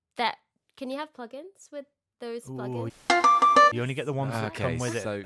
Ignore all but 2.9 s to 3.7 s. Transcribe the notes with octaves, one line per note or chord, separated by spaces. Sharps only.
F4
D6
D6
D5